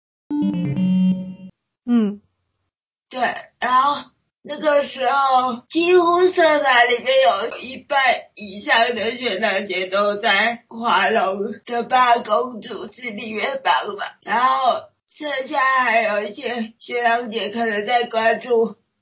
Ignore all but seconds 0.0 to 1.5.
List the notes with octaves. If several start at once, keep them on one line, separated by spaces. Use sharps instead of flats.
D4
G3
F3
C#3
F#3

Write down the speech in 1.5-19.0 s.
嗯。对，然后。那个时候，几乎社团里面有一半以上的学长姐都在华龙的办公组织里面帮忙，然后剩下还有一些学长姐可能在关注